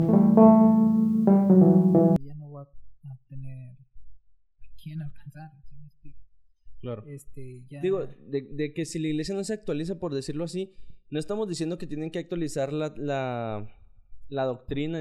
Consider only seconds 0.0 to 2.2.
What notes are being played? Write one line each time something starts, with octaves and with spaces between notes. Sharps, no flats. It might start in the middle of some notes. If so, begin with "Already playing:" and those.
Already playing: E3
A3
G3
A3
G3
F#3
E3
E3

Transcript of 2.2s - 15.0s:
ya no va a tener a quién alcanzar. Claro. Este, ya... Digo, de, de, que si la iglesia no se actualiza, por decirlo así, no estamos diciendo que tienen que actualizar la, la, la doctrina